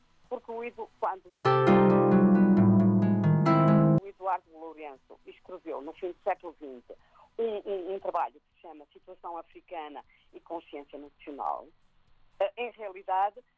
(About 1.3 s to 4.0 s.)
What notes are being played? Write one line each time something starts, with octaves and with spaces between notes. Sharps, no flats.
C3 G4 A4
G3 D#4 F4
G3
F#3
B3
A2
A2
G#3
D#3
C4 E4
G#3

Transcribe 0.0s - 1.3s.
Porque o quando